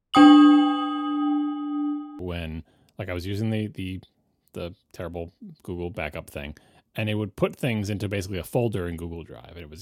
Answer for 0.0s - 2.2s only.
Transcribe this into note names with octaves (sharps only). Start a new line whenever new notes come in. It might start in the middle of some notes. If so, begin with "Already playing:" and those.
D4 G5 D#6 F#7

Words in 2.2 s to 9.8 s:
When like I was using the the the terrible Google backup thing, and it would put things into basically a folder in Google Drive, and it was